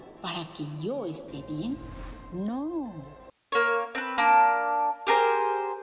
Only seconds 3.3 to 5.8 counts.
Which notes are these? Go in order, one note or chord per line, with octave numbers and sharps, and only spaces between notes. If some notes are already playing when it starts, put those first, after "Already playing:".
A#3 C#5
C4 B4
A#3 D4 D6
G4 G#4 A#4 C5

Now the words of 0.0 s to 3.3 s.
para que yo esté bien? No,